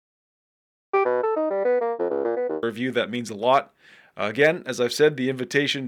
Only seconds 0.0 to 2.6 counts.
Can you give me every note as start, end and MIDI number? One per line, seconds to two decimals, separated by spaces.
0.93 1.00 67
1.05 1.22 47
1.23 1.34 69
1.36 1.46 63
1.50 1.62 55
1.65 1.80 59
1.81 1.93 58
1.99 2.06 41
2.10 2.21 37
2.25 2.33 46
2.36 2.48 59
2.49 2.57 39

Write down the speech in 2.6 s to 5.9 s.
review. That means a lot. Uh, again, as I've said, the invitation